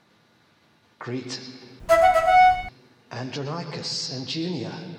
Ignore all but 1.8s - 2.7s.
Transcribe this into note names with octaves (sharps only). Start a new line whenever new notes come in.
E5
F#5
E5
F#5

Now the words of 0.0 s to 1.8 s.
Greet